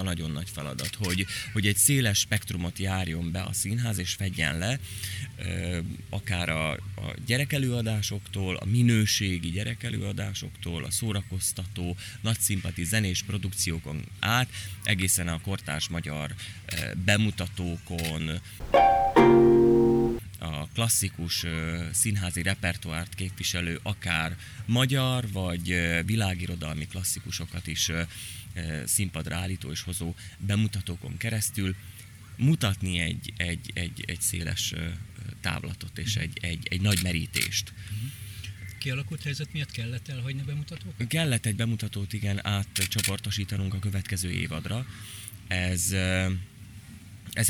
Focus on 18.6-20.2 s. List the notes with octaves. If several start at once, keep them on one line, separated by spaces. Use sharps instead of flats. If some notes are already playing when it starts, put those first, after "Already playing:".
C#5 F5 G5
C#3 A#3 F4 G4 A#4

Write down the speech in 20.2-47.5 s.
a klasszikus színházi repertoárt képviselő, akár magyar vagy világirodalmi klasszikusokat is színpadra állító és hozó bemutatókon keresztül mutatni egy, egy, egy, egy széles távlatot és egy, egy, egy nagy merítést. Kialakult helyzet miatt kellett elhagyni bemutatót? Kellett egy bemutatót, igen, átcsoportosítanunk a következő évadra. Ez ez